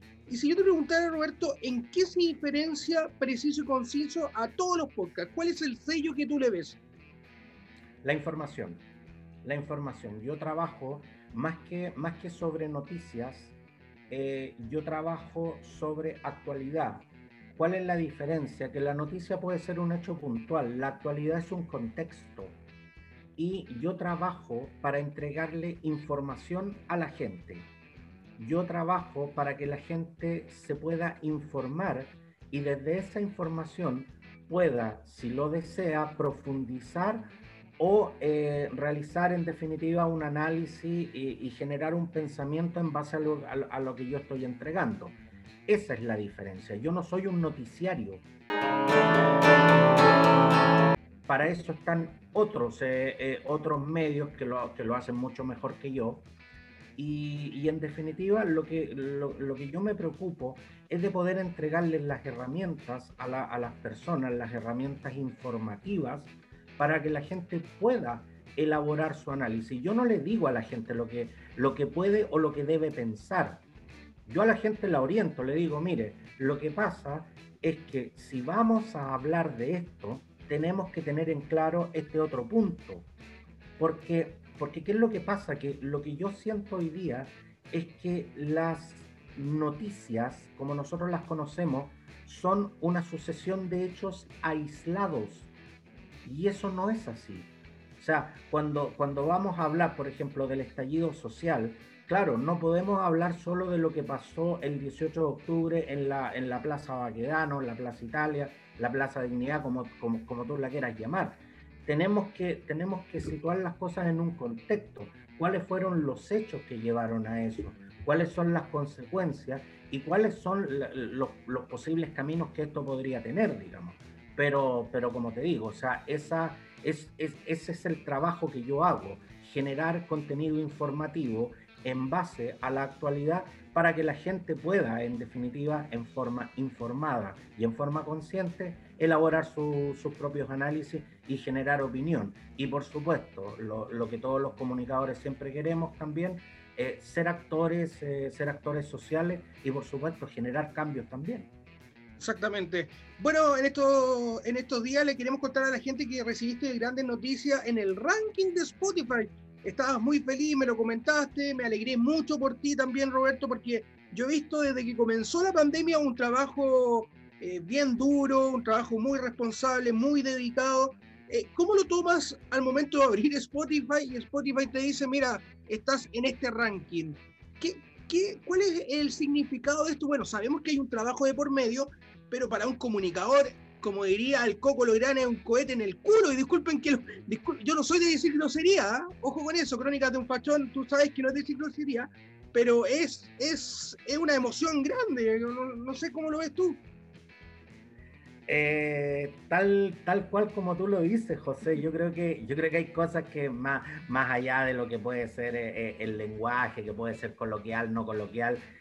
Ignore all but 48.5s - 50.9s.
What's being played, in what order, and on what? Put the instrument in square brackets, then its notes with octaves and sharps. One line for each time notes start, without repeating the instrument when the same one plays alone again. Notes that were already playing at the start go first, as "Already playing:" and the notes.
Already playing: [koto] G#3 D#4 G#4
C#3
E3 A3 D4 G4
C#3
E3 A3 D4 G4
C3
E3 A3 C#4
C3
E3 A3 C#4
C#3